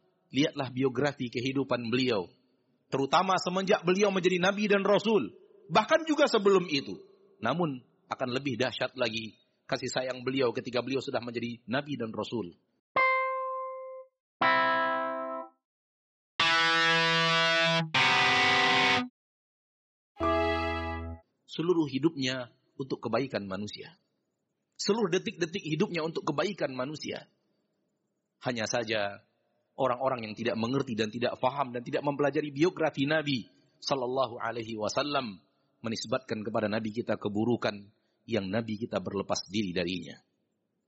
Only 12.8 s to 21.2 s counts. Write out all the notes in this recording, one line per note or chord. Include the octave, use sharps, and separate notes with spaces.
C5
C4 E4
E3
C3 B3
E2 E4 G#4 E5 D6